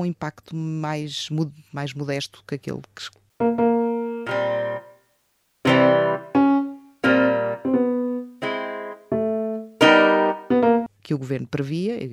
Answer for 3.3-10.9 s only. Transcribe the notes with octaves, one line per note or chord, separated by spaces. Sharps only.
A#3
A#3
A#2 G3 C4
C3 E3 G3 C4
C#4
A#2 G3 A#3 C4
C4
B3
G#3 C4 E4
A3
G3 B3 D#4 G4 A#4
B3
A#3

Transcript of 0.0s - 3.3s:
um impacto mais, mais modesto que aquele que,